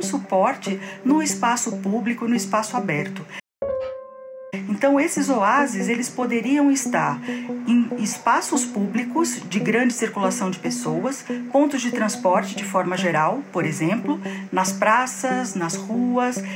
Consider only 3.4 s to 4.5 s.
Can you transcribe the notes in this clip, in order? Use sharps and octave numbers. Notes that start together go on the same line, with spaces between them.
C#5
C5